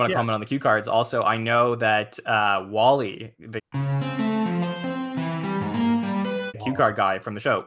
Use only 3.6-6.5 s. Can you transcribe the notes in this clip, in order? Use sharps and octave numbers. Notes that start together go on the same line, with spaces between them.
C#3
C4
A3
F3
C5
C4
E3
G3
G#2
A#3
G3
B4